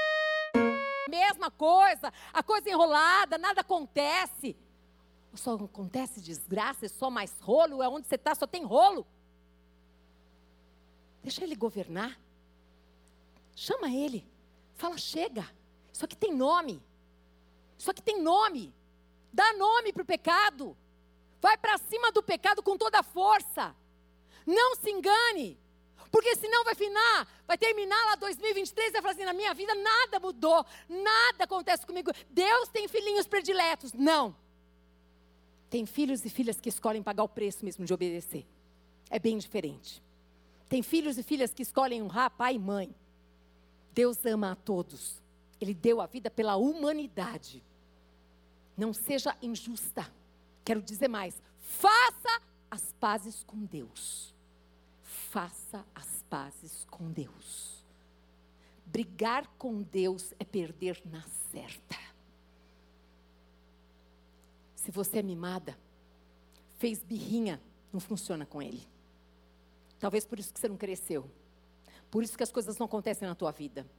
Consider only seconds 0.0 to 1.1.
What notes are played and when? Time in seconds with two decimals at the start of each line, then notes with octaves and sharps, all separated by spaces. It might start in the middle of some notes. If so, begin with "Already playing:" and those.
Already playing: D#5
0.54 A#3 C#5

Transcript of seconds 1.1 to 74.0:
mesma coisa, a coisa enrolada, nada acontece. Só acontece desgraça, é só mais rolo, é onde você está, só tem rolo. Deixa ele governar. Chama ele. Fala, chega. Isso aqui tem nome. Isso aqui tem nome. Dá nome para o pecado. Vai para cima do pecado com toda a força. Não se engane. Porque senão vai finar, vai terminar lá 2023 e vai falar assim: na minha vida nada mudou, nada acontece comigo. Deus tem filhinhos prediletos. Não. Tem filhos e filhas que escolhem pagar o preço mesmo de obedecer. É bem diferente. Tem filhos e filhas que escolhem honrar pai e mãe. Deus ama a todos. Ele deu a vida pela humanidade. Não seja injusta. Quero dizer mais: faça as pazes com Deus. Faça as pazes com Deus. Brigar com Deus é perder na certa. Se você é mimada, fez birrinha, não funciona com ele. Talvez por isso que você não cresceu. Por isso que as coisas não acontecem na tua vida.